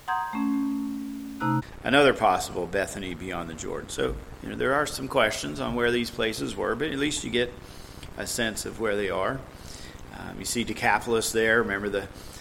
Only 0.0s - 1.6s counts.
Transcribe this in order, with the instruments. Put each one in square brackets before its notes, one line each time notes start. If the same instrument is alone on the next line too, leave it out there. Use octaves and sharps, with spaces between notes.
[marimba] F#5 A#5 C6 D#6 G6 G#6
A3 C#4
C3 A3 D#4 A#5 E6 F#6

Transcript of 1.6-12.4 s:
another possible Bethany beyond the Jordan. So you know there are some questions on where these places were, but at least you get a sense of where they are. Um, you see Decapolis there. Remember the